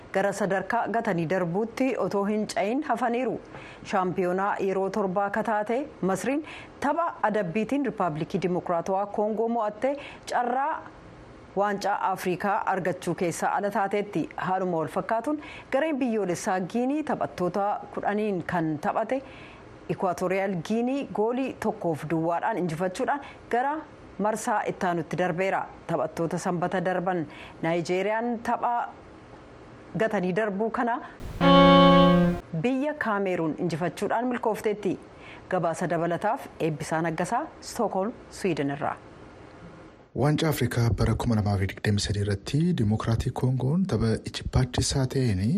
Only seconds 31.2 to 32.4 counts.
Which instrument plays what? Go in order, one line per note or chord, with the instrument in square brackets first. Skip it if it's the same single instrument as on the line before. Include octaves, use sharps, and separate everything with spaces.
[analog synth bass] F3 [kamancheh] C#4